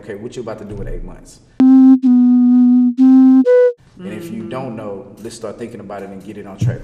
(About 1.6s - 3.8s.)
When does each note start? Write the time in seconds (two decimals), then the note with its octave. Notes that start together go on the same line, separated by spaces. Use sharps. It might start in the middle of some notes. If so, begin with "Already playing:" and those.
Already playing: C4
2.03 C4
2.07 B3
2.98 C4
3.45 B4